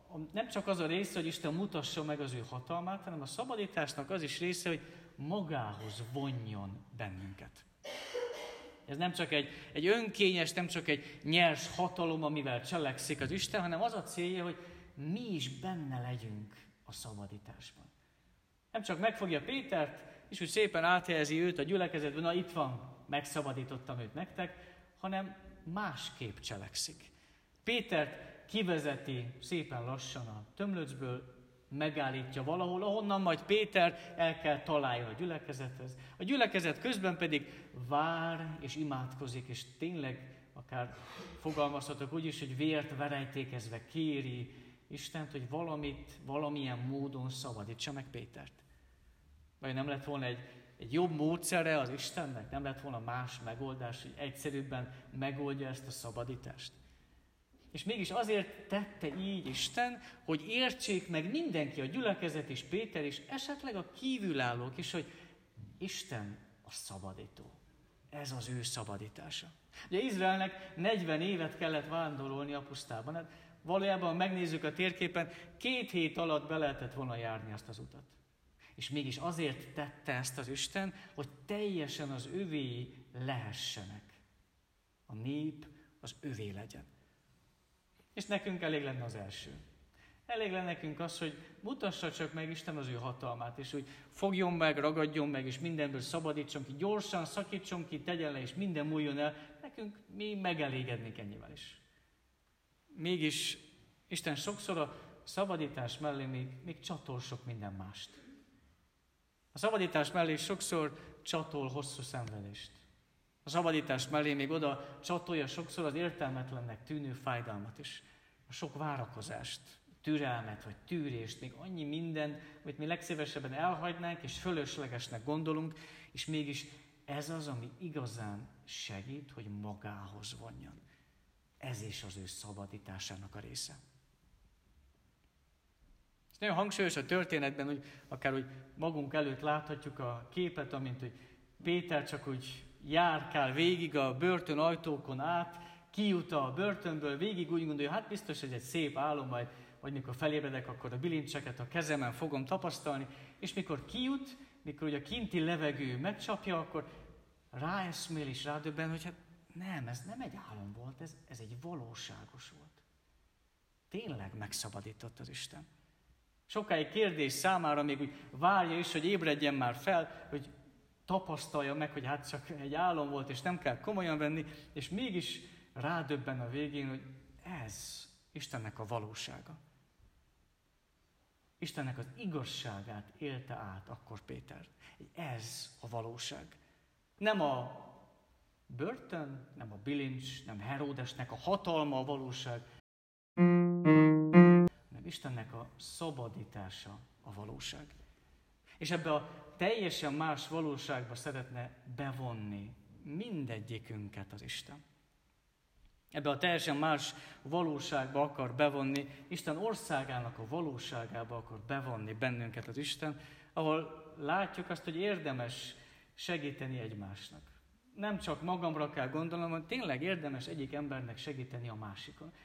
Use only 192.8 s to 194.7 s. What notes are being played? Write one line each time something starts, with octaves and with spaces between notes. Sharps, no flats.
F3
D#3
F3